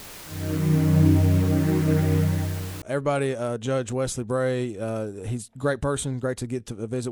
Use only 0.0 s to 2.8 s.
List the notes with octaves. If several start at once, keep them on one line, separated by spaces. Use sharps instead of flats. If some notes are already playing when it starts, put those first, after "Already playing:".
F#2 D#3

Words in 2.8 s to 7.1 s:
Everybody, uh, Judge Wesley Bray, uh, he's a great person, great to get to visit